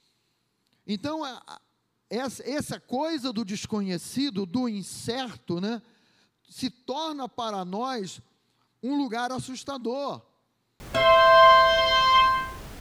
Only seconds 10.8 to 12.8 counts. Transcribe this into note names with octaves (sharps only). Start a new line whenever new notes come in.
C5 E5 C6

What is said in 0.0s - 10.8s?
Então, essa, coisa do desconhecido, do incerto, né? Se torna para nós um lugar assustador